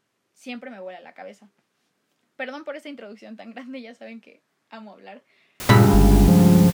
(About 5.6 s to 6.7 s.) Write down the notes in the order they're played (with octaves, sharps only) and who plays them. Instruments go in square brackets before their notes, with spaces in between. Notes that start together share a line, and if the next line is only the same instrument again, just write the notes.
[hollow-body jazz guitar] C#2 G2 B5 [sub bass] A#2
[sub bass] G1
F3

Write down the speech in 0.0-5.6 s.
siempre me vuela la cabeza. Perdón por esta introducción tan grande, ya saben que amo hablar.